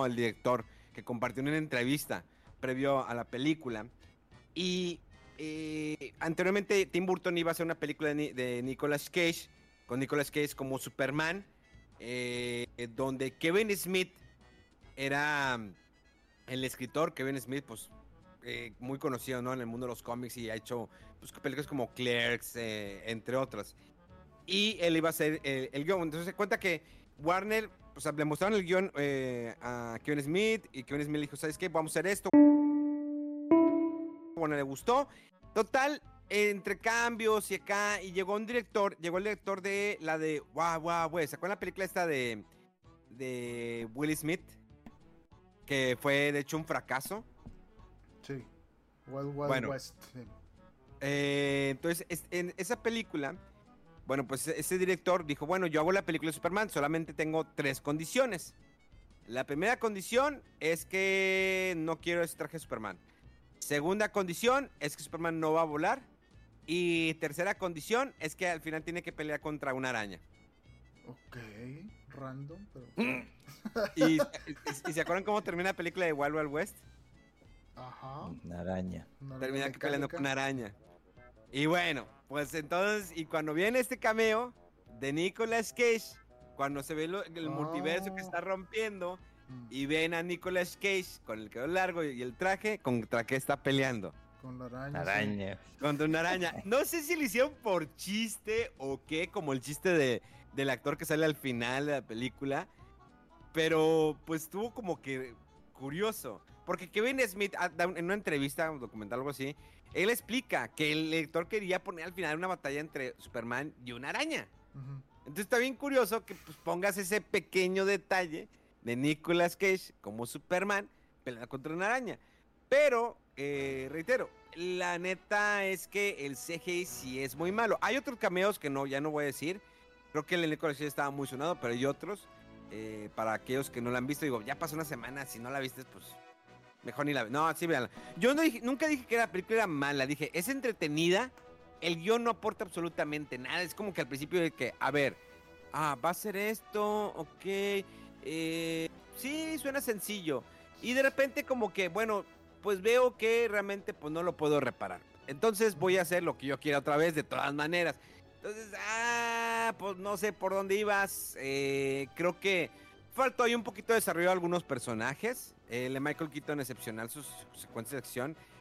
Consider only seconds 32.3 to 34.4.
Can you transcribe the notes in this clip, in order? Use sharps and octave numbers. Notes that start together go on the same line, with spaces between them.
D4
E4